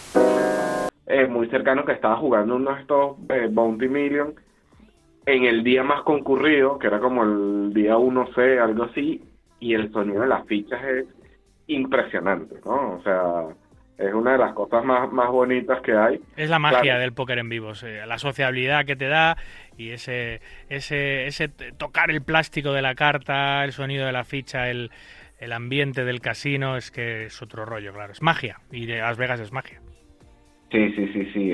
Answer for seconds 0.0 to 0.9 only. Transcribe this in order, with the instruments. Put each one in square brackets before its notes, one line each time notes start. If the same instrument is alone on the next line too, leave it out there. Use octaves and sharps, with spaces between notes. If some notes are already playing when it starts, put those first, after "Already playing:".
[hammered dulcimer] C3 [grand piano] G3 C4 D#4 F#4 B4
[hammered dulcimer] D3
F3